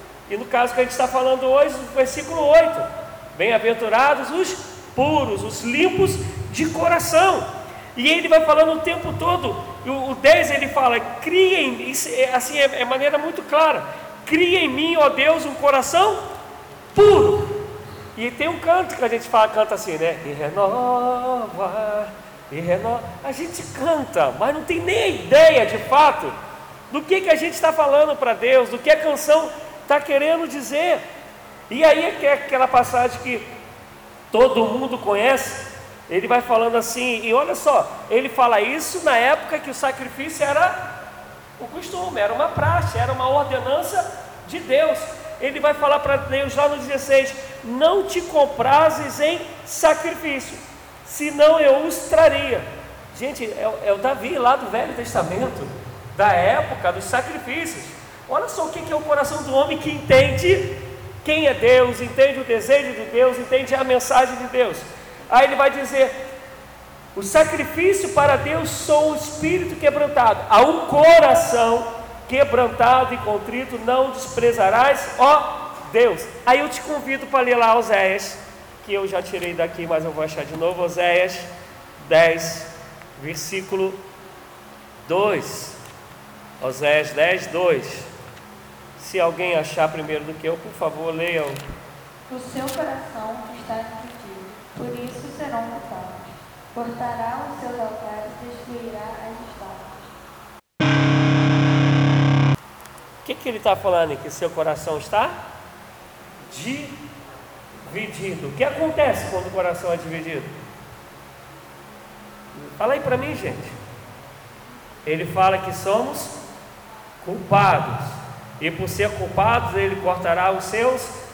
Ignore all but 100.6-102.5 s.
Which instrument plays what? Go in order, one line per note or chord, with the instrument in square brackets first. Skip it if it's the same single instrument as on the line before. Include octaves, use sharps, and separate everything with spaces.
[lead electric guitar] C#3 D#4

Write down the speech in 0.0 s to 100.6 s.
E no caso que a gente está falando hoje, o versículo 8: Bem-aventurados os puros, os limpos de coração. E ele vai falando o tempo todo, o o 10 ele fala: cria em isso é, assim é, é maneira muito clara, cria em mim, ó Deus, um coração puro. E tem um canto que a gente fala, canta assim, né? E renova, e renova. A gente canta, mas não tem nem ideia de fato do que, que a gente está falando para Deus, do que a canção está querendo dizer. E aí é é aquela passagem que todo mundo conhece, ele vai falando assim, e olha só, ele fala isso na época que o sacrifício era o costume, era uma praxe, era uma ordenança de Deus. Ele vai falar para Deus lá no 16: Não te comprases em sacrifício, senão eu os traria. Gente, é, é o Davi lá do Velho Testamento, da época dos sacrifícios. Olha só o que é o coração do homem que entende quem é Deus, entende o desejo de Deus, entende a mensagem de Deus. Aí ele vai dizer: o sacrifício para Deus sou o espírito quebrantado, a um coração quebrantado e contrito não desprezarás, ó Deus. Aí eu te convido para ler lá Oséias, que eu já tirei daqui, mas eu vou achar de novo, Oséias 10, versículo 2. Oséias 10, 2. Se alguém achar primeiro do que eu, por favor, leiam. O seu coração está serão. Cortará os seus altares destruirá as estátuas.